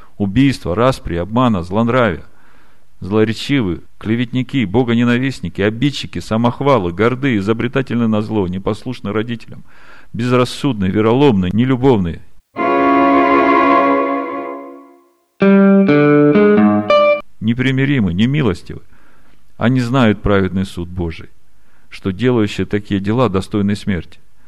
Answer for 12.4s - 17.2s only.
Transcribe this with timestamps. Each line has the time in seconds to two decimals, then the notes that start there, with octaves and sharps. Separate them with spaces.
12.57 C#4 E4 F4 G#4 B4 C#5
15.42 G3
15.88 D3
16.35 G#3
16.57 G#2
16.90 D5